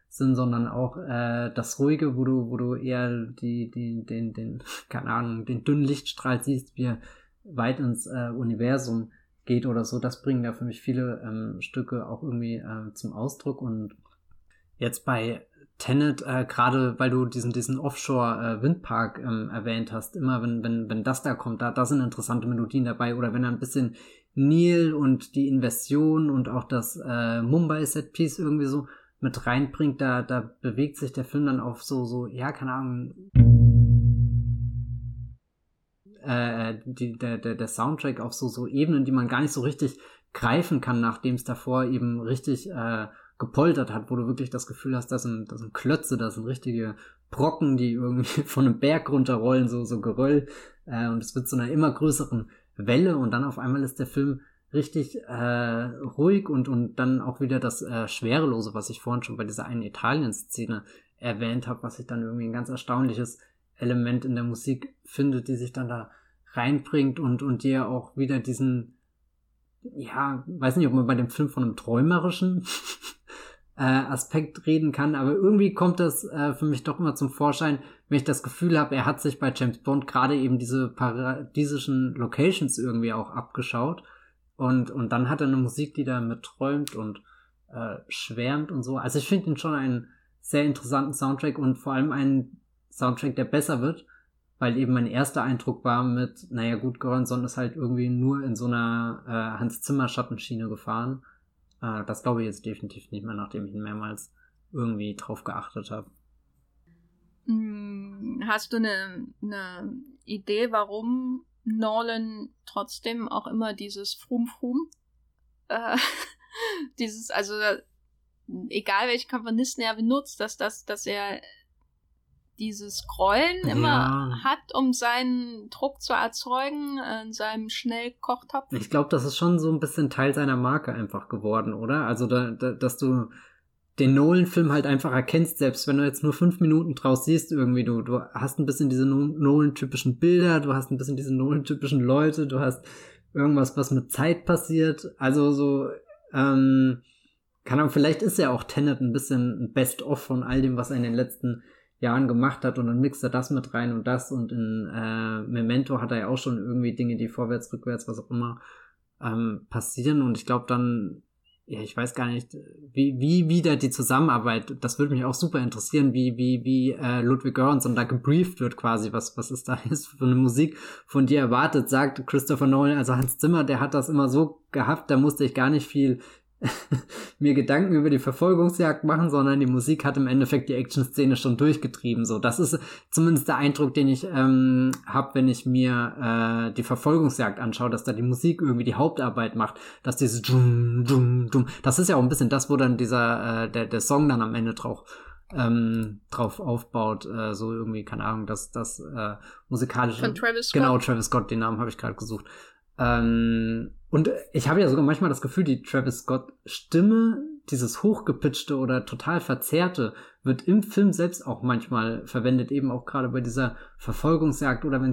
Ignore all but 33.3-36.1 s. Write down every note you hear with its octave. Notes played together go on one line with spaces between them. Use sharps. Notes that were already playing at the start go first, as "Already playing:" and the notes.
B1 A#2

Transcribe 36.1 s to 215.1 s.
äh, die, der, der, der Soundtrack auf so, so Ebenen, die man gar nicht so richtig greifen kann, nachdem es davor eben richtig äh, gepoltert hat, wo du wirklich das Gefühl hast, das sind, das sind Klötze, das sind richtige Brocken, die irgendwie von einem Berg runterrollen, so, so Geröll. Äh, und es wird zu einer immer größeren Welle und dann auf einmal ist der Film richtig äh, ruhig und, und dann auch wieder das äh, Schwerelose, was ich vorhin schon bei dieser einen Italien-Szene erwähnt habe, was ich dann irgendwie ein ganz erstaunliches Element in der Musik finde, die sich dann da reinbringt und, und dir auch wieder diesen, ja, weiß nicht, ob man bei dem Film von einem träumerischen äh, Aspekt reden kann, aber irgendwie kommt das äh, für mich doch immer zum Vorschein, wenn ich das Gefühl habe, er hat sich bei James Bond gerade eben diese paradiesischen Locations irgendwie auch abgeschaut und, und dann hat er eine Musik, die da mit träumt und äh, schwärmt und so. Also ich finde ihn schon einen sehr interessanten Soundtrack und vor allem einen Soundtrack, der besser wird, weil eben mein erster Eindruck war mit, naja gut, Göransson ist halt irgendwie nur in so einer äh, Hans Zimmer Schattenschiene gefahren äh, das glaube ich jetzt definitiv nicht mehr, nachdem ich ihn mehrmals irgendwie drauf geachtet habe. Hm, hast du eine, eine Idee, warum Nolan trotzdem auch immer dieses Frum Frum, äh, dieses, also egal welchen Komponisten er benutzt, dass, dass, dass er dieses Grollen immer ja. hat, um seinen Druck zu erzeugen in seinem Schnellkochtopf. Ich glaube, das ist schon so ein bisschen Teil seiner Marke einfach geworden, oder? Also, da, da, dass du den Nolan-Film halt einfach erkennst, selbst wenn du jetzt nur fünf Minuten draus siehst, irgendwie, du, du hast ein bisschen diese Nolan-typischen Bilder, du hast ein bisschen diese Nolan-typischen Leute, du hast irgendwas, was mit Zeit passiert. Also so, ähm, kann auch, vielleicht ist ja auch Tenet ein bisschen ein Best-of von all dem, was er in den letzten Jahren gemacht hat und dann mixt er das mit rein und das und in äh, Memento hat er ja auch schon irgendwie Dinge, die vorwärts, rückwärts, was auch immer ähm, passieren und ich glaube dann, ja, ich weiß gar nicht, wie, wie wieder die Zusammenarbeit, das würde mich auch super interessieren, wie, wie, wie äh, Ludwig Göransson da gebrieft wird quasi, was, was ist da jetzt für eine Musik von dir erwartet, sagt Christopher Nolan, also Hans Zimmer, der hat das immer so gehabt, da musste ich gar nicht viel mir Gedanken über die Verfolgungsjagd machen, sondern die Musik hat im Endeffekt die Action-Szene schon durchgetrieben. So, das ist zumindest der Eindruck, den ich ähm, habe, wenn ich mir äh, die Verfolgungsjagd anschaue, dass da die Musik irgendwie die Hauptarbeit macht, dass dieses Dum, Dum, Dum, das ist ja auch ein bisschen das, wo dann dieser äh, der der Song dann am Ende drauf ähm, drauf aufbaut, äh, so irgendwie keine Ahnung, dass das äh, musikalische Von Travis Scott. genau Travis Scott, den Namen habe ich gerade gesucht. Ähm, und ich habe ja sogar manchmal das Gefühl, die Travis Scott Stimme, dieses hochgepitchte oder total verzerrte, wird im Film selbst auch manchmal verwendet, eben auch gerade bei dieser Verfolgungsjagd oder wenn